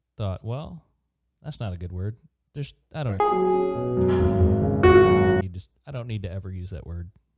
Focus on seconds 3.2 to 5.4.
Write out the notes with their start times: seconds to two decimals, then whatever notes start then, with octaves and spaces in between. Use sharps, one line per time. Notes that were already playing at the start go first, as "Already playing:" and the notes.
Already playing: G#4
3.31 F#3
3.54 C#4
3.75 B2
3.97 F#2
4.19 G#1
4.40 G#1
4.62 C#3
4.83 G#1 F#4
5.05 F#2